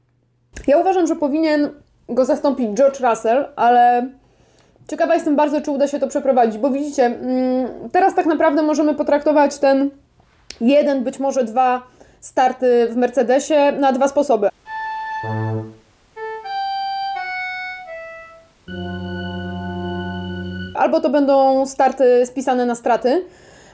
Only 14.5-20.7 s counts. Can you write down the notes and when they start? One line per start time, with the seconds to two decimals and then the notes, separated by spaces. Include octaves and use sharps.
14.68 A5
15.23 A2
16.17 A4
16.45 G5
17.16 F#5
17.87 E5
18.68 F#2 F3 F#3 F#6